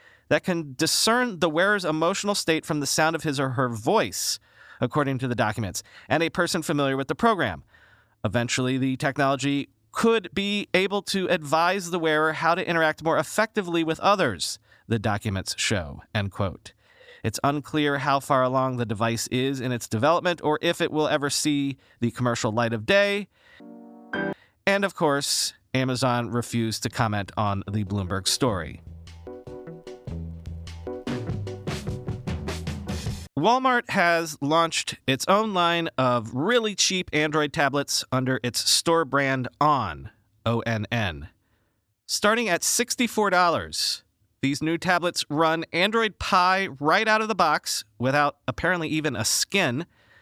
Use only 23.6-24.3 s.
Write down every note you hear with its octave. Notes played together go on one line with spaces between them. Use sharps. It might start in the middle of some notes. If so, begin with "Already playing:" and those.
Already playing: F#3 A#3 D4
E3 G3 B3 D4 G6